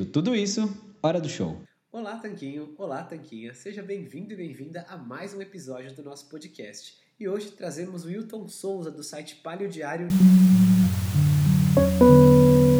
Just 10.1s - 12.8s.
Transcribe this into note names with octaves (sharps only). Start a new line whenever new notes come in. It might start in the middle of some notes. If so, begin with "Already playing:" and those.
Already playing: E3 F#3 G3
F#3
A2
F#2
D3
F#3
E2 C#4 C#5
B3 B4
D3